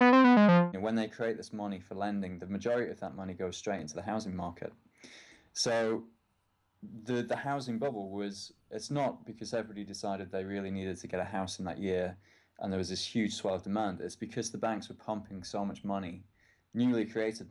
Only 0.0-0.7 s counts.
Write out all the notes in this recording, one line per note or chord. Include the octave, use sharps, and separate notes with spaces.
B3
C4
B3
G#3
F3